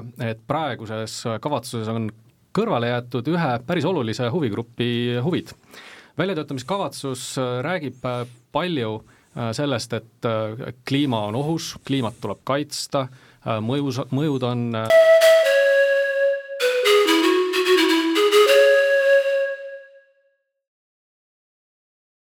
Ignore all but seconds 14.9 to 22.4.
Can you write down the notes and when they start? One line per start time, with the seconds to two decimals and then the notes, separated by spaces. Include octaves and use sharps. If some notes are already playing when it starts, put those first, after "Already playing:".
Already playing: E5
15.21 E5
15.44 C#5
16.61 B4
16.84 G#4
17.07 E4
17.23 F#4
17.54 F#4
17.65 F#4
17.77 E4
17.89 E4
18.16 G#4
18.31 G#4
18.47 C#5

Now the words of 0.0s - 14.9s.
et praeguses kavatsuses on kõrvale jäetud ühe päris olulise huvigrupi huvid. väljatöötamiskavatsus räägib palju sellest, et kliima on ohus, kliimat tuleb kaitsta, mõjus, mõjud on